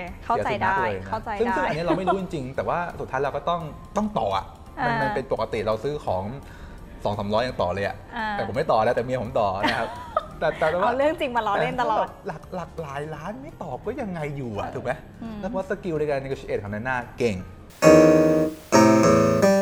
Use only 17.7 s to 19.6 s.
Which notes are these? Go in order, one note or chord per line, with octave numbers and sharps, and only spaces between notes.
E2 D#3 C#4
A2 C3 A#5
E2 A2
G3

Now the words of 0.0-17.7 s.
เข้าใจได้สียสุนัขลยนะเข้าใจซึ่งได้ซึ่งอันนี้เราไม่รู้จริงๆ แต่ว่าสุดท้ายเราก็ต้องต้องต่ออะมันอ่ามัมันเป็นปกติเราซื้อของสองสามร้อยยังต่อเลยอะอ่าแต่ผมไม่ต่อแล้วแต่เมียผมต่อนะครับ แต่แต่แต่ว่าเอาเรื่องจริงมาล้อเล่นตลอดแหลักหลักหลายล้านไม่ตอบก็ยังไงอยู่อะเออถูกไหมอืมแล้วว่าสกิลในการ negotiate ของนันน่าเก่ง